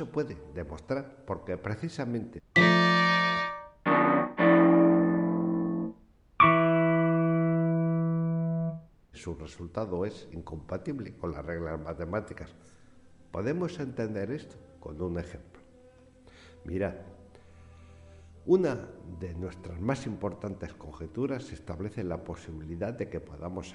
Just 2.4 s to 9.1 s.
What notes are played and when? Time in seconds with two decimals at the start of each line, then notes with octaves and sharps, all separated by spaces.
2.56 F3 A3 D#4 D5 D6 B6
3.86 D#3 F#3 B3 D4
4.38 F2 A2 F3 E4 D5
6.40 E3 E4 C#6 D6